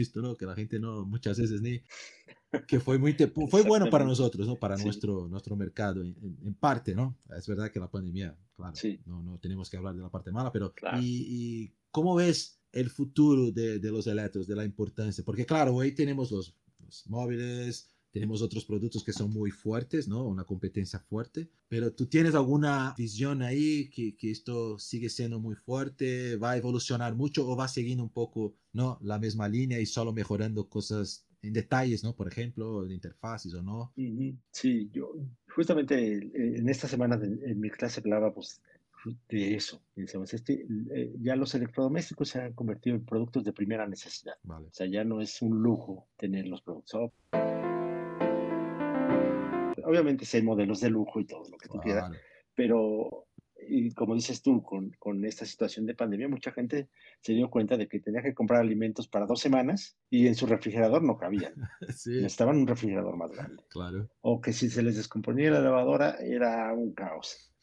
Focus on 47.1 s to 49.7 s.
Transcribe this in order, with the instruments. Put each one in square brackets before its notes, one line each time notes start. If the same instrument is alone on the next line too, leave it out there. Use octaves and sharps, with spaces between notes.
[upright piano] E3 A3 C4 [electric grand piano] E4
[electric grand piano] F4
[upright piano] E3 A3 C4 [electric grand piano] F4
[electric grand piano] E4
D4
C4
D4
[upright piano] F2 D3 G3 C4 [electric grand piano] E4
[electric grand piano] F4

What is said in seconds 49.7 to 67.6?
Obviamente sí hay modelos de lujo y todo lo que tú Vale. quieras, pero y como dices tú, con, con, esta situación de pandemia, mucha gente se dio cuenta de que tenía que comprar alimentos para dos semanas y en su refrigerador no cabían. sí. Necesitaban un refrigerador más grande. Claro. O que si se les descomponía la lavadora era un caos.